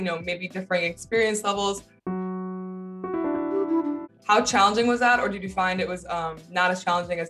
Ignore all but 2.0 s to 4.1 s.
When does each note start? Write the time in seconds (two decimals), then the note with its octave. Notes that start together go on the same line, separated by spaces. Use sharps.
2.07 F#3 F#4
3.04 F#4
3.14 E4
3.24 D4
3.35 E4
3.51 G4
3.68 E4
3.84 D4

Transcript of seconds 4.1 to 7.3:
How challenging was that, or did you find it was um, not as challenging as